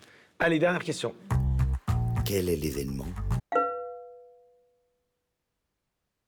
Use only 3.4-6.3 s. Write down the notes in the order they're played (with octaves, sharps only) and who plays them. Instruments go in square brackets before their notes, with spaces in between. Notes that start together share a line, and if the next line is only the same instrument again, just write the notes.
[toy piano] B4 F5